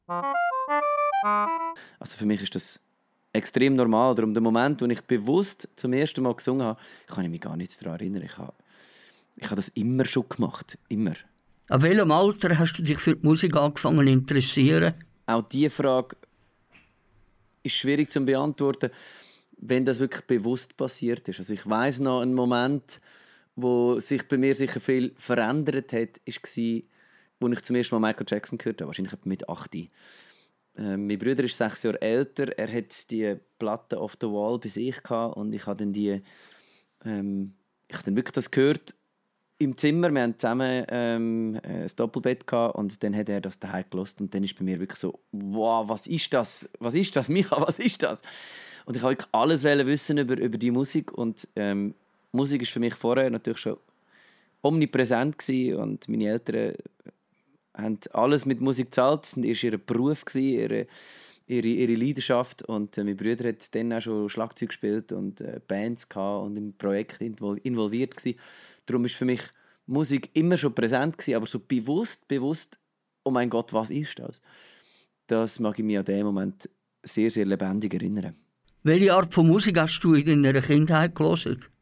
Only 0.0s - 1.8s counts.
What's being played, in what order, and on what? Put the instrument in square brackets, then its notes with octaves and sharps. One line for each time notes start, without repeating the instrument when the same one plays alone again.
[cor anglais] F3
C#4
F5
C5
D4
D5
D5
G5
G#3
E4
E4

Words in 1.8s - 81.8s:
Also für mich ist das extrem normal. Darum der Moment, wo ich bewusst zum ersten Mal gesungen habe, kann ich mich gar nicht daran erinnern. Ich habe, ich habe das immer schon gemacht. Immer. Ab welchem Alter hast du dich für die Musik angefangen zu interessieren? Auch diese Frage ist schwierig zu beantworten, wenn das wirklich bewusst passiert ist. Also ich weiß noch einen Moment, wo sich bei mir sicher viel verändert hat, war, wo ich zum ersten Mal Michael Jackson gehört habe, wahrscheinlich mit 8. Ähm, mein Bruder ist sechs Jahre älter. Er hat die Platte off the wall bei sich gehabt und ich habe dann die, ähm, ich habe dann wirklich das gehört im Zimmer. Wir hatten zusammen ähm, ein Doppelbett gehabt und dann hat er das daheim gelost und dann ist bei mir wirklich so, wow, was ist das? Was ist das, Micha? Was ist das? Und ich wollte alles wissen über, über die Musik und ähm, Musik ist für mich vorher natürlich schon omnipräsent gewesen und meine Eltern haben alles mit Musik gezahlt. Das war ihr Beruf, ihre, ihre, ihre Leidenschaft. Und äh, mein Bruder hat dann auch schon Schlagzeug gespielt und äh, Bands gehabt und im Projekt invol involviert gewesen. Darum ist für mich Musik immer schon präsent gewesen, aber so bewusst, bewusst, oh mein Gott, was ist das? Das mag ich mich an dem Moment sehr, sehr lebendig erinnern. Welche Art von Musik hast du in deiner Kindheit gelesen?